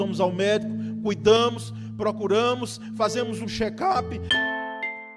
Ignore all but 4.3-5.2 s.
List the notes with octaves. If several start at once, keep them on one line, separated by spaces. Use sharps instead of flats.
A3 C4 A6 G7
C7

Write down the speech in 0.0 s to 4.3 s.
vamos ao médico, cuidamos, procuramos, fazemos um check-up,